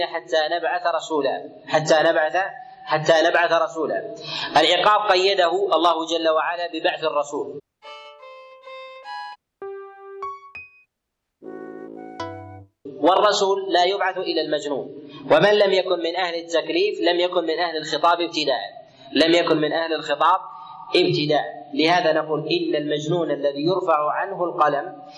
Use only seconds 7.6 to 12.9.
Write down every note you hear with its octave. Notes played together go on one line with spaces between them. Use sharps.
A4 D5
C5
C5
G#5 B5
G4
C#6
D#7
A1 F#4
F#5
G2 E4 B4